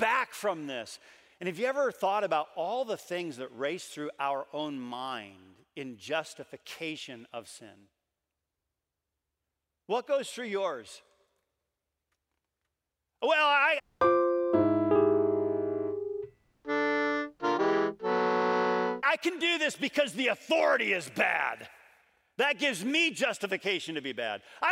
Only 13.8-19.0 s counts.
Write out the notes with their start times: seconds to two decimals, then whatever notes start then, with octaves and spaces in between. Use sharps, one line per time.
14.01 F4 C5 D6
14.53 G#2 E4
14.91 G4 G#4
16.67 D4 A4
17.43 D3 F4 A#4
17.58 E3 G#3 G4
18.02 F#3 B3 A4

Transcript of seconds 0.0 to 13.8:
back from this? And have you ever thought about all the things that race through our own mind in justification of sin? What goes through yours? Well, I,